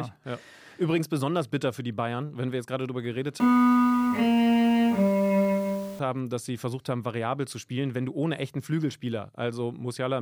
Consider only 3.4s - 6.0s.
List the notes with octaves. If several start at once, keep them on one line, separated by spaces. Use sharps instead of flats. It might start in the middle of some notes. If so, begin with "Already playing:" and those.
Already playing: B3
A#3
G3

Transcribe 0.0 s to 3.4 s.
ich. Ja. Übrigens besonders bitter für die Bayern, wenn wir jetzt gerade darüber geredet